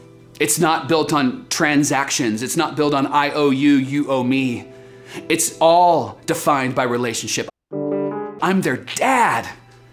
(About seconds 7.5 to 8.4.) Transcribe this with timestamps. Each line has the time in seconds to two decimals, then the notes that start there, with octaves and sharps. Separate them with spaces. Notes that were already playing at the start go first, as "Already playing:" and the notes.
7.72 D3 G3
7.91 G3
8.11 G#3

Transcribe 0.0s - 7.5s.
It's not built on transactions, it's not built on I owe you, you owe me. It's all defined by relationship.